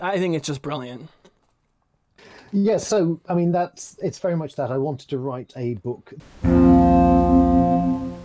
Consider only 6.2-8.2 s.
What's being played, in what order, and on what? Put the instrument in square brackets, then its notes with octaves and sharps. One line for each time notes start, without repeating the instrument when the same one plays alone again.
[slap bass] A#1 D#2 [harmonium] F3 [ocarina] C4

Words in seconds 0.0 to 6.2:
I think it's just brilliant. Yeah, so I mean that's it's very much that I wanted to write a book